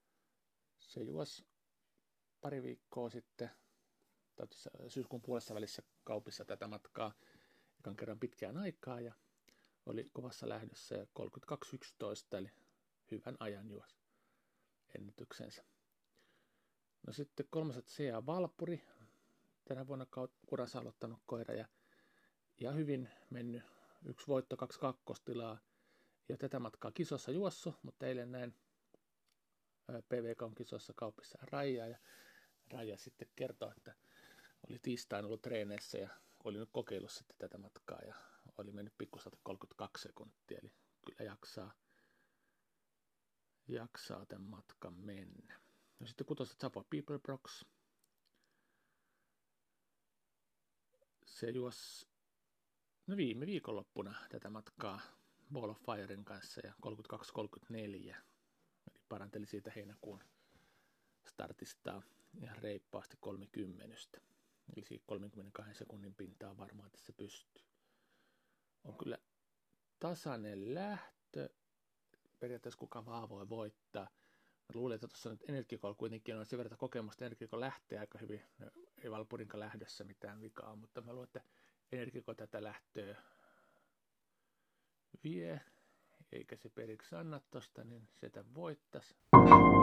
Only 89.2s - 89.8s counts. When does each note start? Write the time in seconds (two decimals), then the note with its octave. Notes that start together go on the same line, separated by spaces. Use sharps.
89.33 G#1 G2 F3 A#3 C6
89.52 C6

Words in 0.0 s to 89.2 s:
Se juos pari viikkoa sitten, tai syyskuun puolessa välissä kaupissa tätä matkaa ekan kerran pitkään aikaa ja oli kovassa lähdössä 32.11, eli hyvän ajan juos ennätyksensä. No sitten kolmaset CA Valpuri, tänä vuonna kurassa aloittanut koira ja, ja hyvin mennyt. Yksi voitto, kaksi kakkostilaa ja tätä matkaa kisossa juossu, mutta eilen näin PVK on kisossa kaupissa Raija ja Raija sitten kertoi, että oli tiistain ollut treeneissä ja oli nyt kokeillut sitten tätä matkaa ja oli mennyt pikkusalta 32 sekuntia, eli kyllä jaksaa, jaksaa tämän matkan mennä. No sitten kutosta Savo People Brox. Se juos no viime viikonloppuna tätä matkaa Ball of Firen kanssa ja 32-34. Eli paranteli siitä heinäkuun startista ihan reippaasti 30. Eli siitä 32 sekunnin pintaa varmaan tässä pystyy. On kyllä tasainen lähtö. Periaatteessa kuka vaan voi voittaa. Mä luulen, että tuossa nyt Energikol kuitenkin on sen verran kokemusta. Energikol lähtee aika hyvin. Ei Valpurinka lähdössä mitään vikaa, mutta mä luulen, että Energiko tätä lähtöä vie, eikä se periksi anna tosta, niin sitä voittaisi.